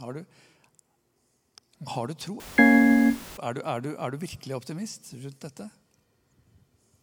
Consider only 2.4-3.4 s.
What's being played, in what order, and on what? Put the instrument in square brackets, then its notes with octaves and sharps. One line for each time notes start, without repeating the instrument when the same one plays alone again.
[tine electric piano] A#3 C#4 G#6 C7